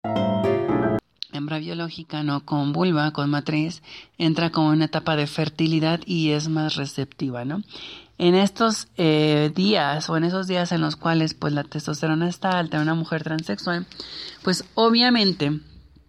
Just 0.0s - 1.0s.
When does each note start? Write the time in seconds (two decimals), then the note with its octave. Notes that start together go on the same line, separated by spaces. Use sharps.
0.04 A2 E5 F5 A#5
0.16 G2 C5 G7
0.44 C#3 F4 G4 C#5 D#6 G#6 A6
0.68 B1 A2 D4 E4 G#4
0.82 G#2 D4 E4 G6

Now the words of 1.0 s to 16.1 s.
hembra biológica, no con vulva, con matriz, entra como una etapa de fertilidad y es más receptiva, ¿no? En estos eh, días o en esos días en los cuales pues la testosterona está alta en una mujer transexual, pues obviamente